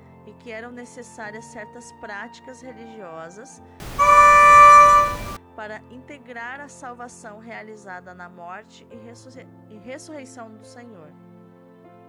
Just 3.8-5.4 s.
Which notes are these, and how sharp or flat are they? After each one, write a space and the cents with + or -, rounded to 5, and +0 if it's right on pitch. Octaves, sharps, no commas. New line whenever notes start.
B4 +0 D5 +0